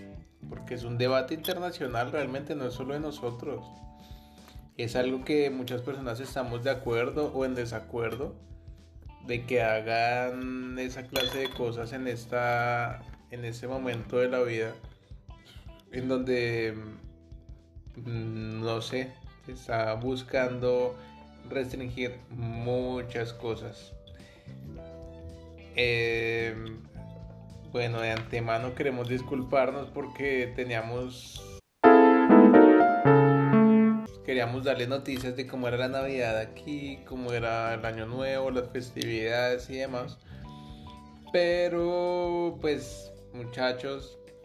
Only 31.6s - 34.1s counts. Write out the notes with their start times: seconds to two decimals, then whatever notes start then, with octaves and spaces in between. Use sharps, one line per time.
31.84 C4 E4 G#4 A4 F5 A5
32.29 G#3 A3 B3 D#4 E4 A4
32.53 D#4 F#4 A4 A#4 C#5 F5
32.80 F5
33.05 C#3 A4
33.53 A3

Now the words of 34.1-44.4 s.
queríamos darle noticias de cómo era la Navidad aquí, cómo era el Año Nuevo, las festividades y demás. Pero, pues, muchachos,